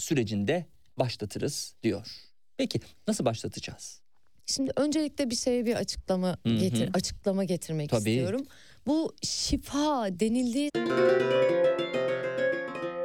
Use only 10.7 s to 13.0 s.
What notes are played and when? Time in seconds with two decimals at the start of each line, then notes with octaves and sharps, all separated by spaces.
10.75 A#3 F4
10.86 C3 F4
10.97 F#4
11.05 C3 G4
11.20 C3 B4
11.31 C#4 D5
11.42 C#5
11.49 F3
11.64 F3 E5
11.78 F3 F5
11.93 C3 D#5
12.08 C3 C#5
12.23 C3 C5
12.37 C#4 C#5
12.52 F3 C#5
12.68 C4
12.75 D#5
12.82 F3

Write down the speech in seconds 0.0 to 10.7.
sürecinde başlatırız diyor. Peki nasıl başlatacağız? Şimdi öncelikle bir şeye bir açıklama Hı hı. getir açıklama getirmek Tabii. istiyorum. Bu şifa denildiği